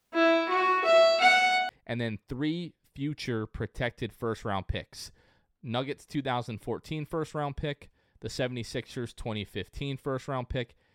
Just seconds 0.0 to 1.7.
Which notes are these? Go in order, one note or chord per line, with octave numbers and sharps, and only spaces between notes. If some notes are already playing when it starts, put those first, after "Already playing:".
E4
F#4
E5
F#5